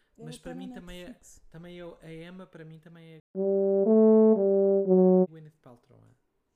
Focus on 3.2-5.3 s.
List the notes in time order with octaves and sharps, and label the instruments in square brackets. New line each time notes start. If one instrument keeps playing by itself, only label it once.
[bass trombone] G3
A3
G3
F#3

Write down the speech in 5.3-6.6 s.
Gwyneth Paltrow. é?